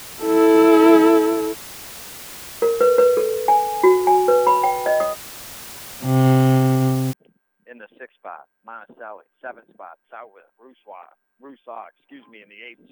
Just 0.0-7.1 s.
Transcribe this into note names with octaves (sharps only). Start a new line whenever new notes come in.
E4 A4
A#4
B4
B4
A4
G#5
F#4
G#5
B4
B5
G5
D#5
D#6
C3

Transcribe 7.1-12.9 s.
In the sixth spot, Monticelli. Seventh spot, Southwick, Rousseau, Rousseau, excuse me, in the eighth.